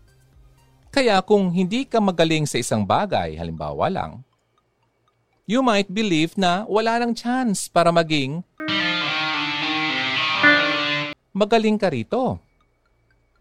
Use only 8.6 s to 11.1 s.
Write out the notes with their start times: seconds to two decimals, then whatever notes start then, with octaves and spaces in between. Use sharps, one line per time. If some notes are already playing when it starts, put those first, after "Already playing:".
Already playing: D#4
8.69 G3
8.80 F3
9.01 D3
9.07 D#3
9.34 D3
9.62 D#3
9.89 C3
10.16 D#3
10.35 G3
10.43 F3 D4
10.58 D#3
10.71 D3